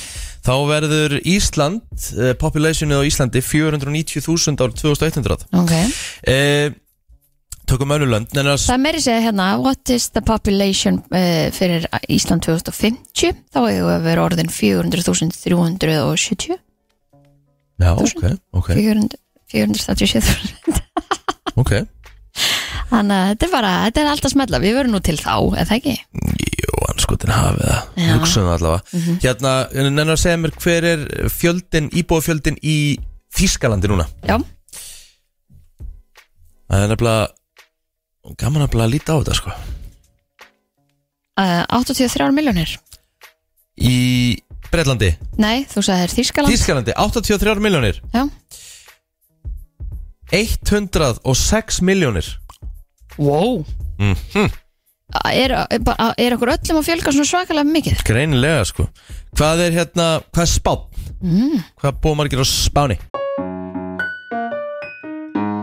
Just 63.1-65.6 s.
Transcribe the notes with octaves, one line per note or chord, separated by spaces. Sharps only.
C#5
F#2
F#2
F#6
A#3
D5
D#7
D#4
G#2